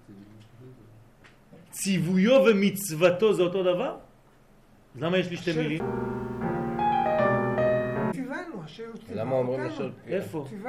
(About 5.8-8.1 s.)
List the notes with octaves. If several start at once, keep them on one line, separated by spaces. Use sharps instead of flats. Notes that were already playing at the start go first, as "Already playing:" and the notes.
Already playing: C#2 B2 G3 A#3
D#2 C#3 F3
G#5
G5
D#5
C2 B2 G#3 D5
D#5
C#3 F#3 A3